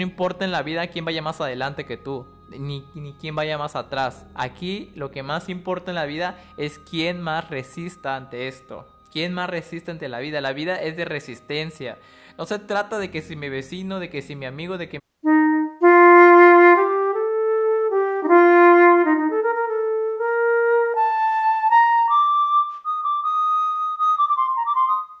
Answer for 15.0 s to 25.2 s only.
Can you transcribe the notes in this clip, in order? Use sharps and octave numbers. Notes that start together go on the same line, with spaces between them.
D#4
F4
G4
A4
G4
D#4
F4
D#4
D#4
A4
A#4
A#4
A4
A#4
A5
A#5
D6
D#6
D6
D#6
D#6
D6
D6
C6
A#5
D6
C6
D#6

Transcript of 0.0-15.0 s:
no importa en la vida quién vaya más adelante que tú, ni, ni quién vaya más atrás. Aquí lo que más importa en la vida es quién más resista ante esto. ¿Quién más resiste ante la vida? La vida es de resistencia. No se trata de que si mi vecino, de que si mi amigo, de que